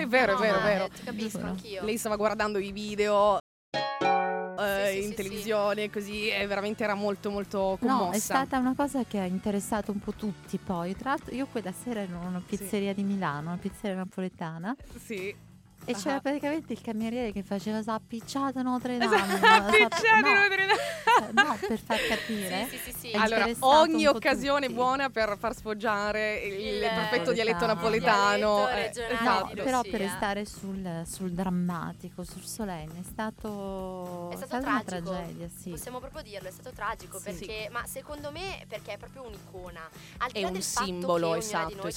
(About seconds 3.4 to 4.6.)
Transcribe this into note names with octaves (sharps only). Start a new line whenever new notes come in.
C#5 D#5 G#5 C#6
F#3 F#4 A4 G5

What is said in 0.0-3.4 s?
è vero, No, è vero, è ma, vero. eh, ti capisco Giuro. anch'io Lei stava guardando i video